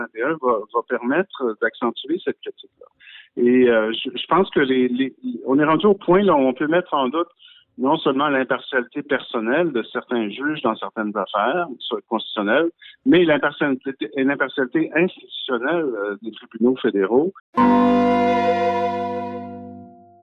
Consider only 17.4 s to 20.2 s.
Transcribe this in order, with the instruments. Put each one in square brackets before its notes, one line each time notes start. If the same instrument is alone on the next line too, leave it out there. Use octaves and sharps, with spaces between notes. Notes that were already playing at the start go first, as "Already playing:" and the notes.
[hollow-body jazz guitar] G2 B3 [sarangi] F4 [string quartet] B4 [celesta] A#5 C6